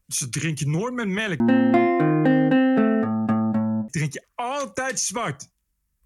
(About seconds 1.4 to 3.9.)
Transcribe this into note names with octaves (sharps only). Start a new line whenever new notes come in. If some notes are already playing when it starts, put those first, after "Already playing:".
Already playing: A#2
C4
F4
D#3
C4
C4
A3
A2
A2
A2